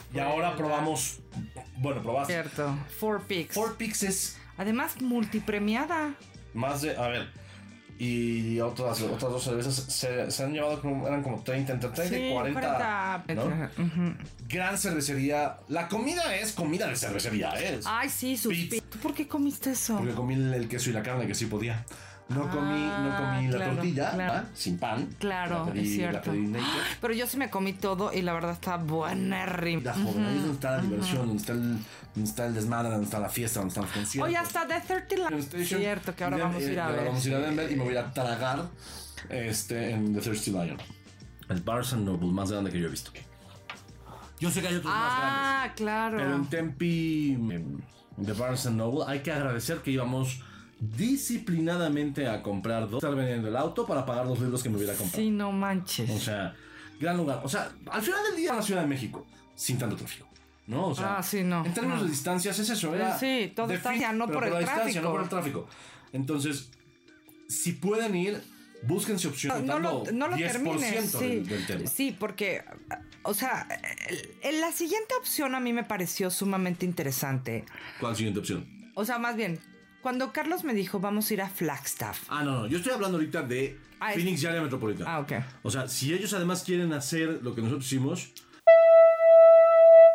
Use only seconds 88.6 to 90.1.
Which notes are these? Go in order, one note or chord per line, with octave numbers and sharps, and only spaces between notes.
E5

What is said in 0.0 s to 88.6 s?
Y ahora probamos, bueno, probaste. Cierto, Four Peaks. Four Peaks es Además, multipremiada. más de, a ver, y otras, otras dos cervezas se, se han llevado como, eran como 30, entre 30 y Sí, 40. ¿no? Ujú. Gran cervecería. La comida es comida de cervecería, ¿eh? es. Ay, sí, pi- ¿Tú por qué comiste eso? Porque comí el queso y la carne que sí podía. No comí, no comí la claro, tortilla, claro. ¿va? sin pan. Claro, La pedí- es cierto. La pedí naked. Pero yo sí me comí todo y la verdad está buenérrimo. La joven, ahí es donde está la diversión, donde está, el, donde está el desmadre, donde está la fiesta, donde están los conciertos. Oye, hasta The 30 Union Lions. Cierto, que ahora vamos a ir eh, a ver. Vamos a ir a Denver y me voy a tragar este, en The Thirsty Lion. El Barnes Noble más grande que yo he visto. Yo sé que hay otros más grandes. Ah, claro. Pero en Tempe, en The Barnes Noble, hay que agradecer que íbamos disciplinadamente a comprar dos. Estar vendiendo el auto para pagar los libros que me hubiera comprado. Sí, no manches. O sea, gran lugar. O sea, al final del día, la Ciudad de México, sin tanto tráfico. ¿No? O sea, Ah, sí, no, En términos no. de distancias, es eso. Era Sí, todo está ya, no por el tráfico. no por el tráfico. Entonces, si pueden ir, búsquense opciones. no lo, no lo 10% termines. Sí, del, del tema. sí, porque, o sea, la siguiente opción a mí me pareció sumamente interesante. ¿Cuál siguiente opción? O sea, más bien, cuando Carlos me dijo, vamos a ir a Flagstaff. Ah, no, no. Yo estoy hablando ahorita de Ah, es- Phoenix y área metropolitana. Ah, ok. O sea, si ellos además quieren hacer lo que nosotros hicimos,